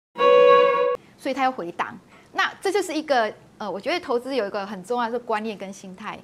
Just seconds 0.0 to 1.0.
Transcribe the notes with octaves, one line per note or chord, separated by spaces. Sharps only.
B4 C#5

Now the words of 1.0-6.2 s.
所以它要回档。那这就是一个呃，我觉得投资有一个很重要的观念跟心态。